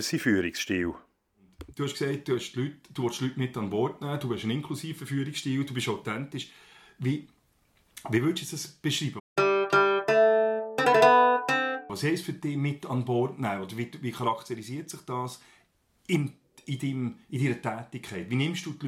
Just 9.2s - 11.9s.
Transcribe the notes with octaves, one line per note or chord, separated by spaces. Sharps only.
G3
G3
A3
C4
B3
A3
B3
C4